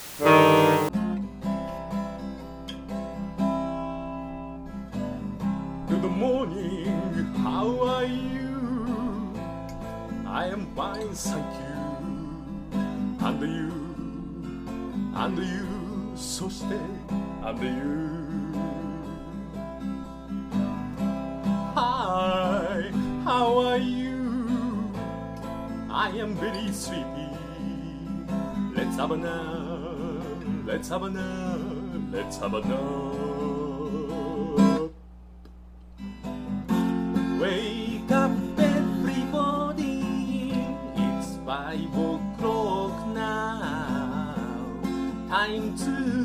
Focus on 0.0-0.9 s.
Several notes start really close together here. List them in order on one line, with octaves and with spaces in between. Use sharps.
D3 G2 D#3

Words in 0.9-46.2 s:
Good morning, how are you? I am fine, thank you. And you, and you, そして and you. Hi, how are you? I am very sleepy. Let's have a nap, let's have a nap, let's have a nap.